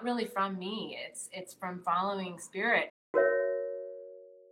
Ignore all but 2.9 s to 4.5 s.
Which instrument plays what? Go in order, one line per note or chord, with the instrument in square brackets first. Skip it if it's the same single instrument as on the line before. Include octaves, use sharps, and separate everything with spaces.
[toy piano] F#4 A#4 C#5 E5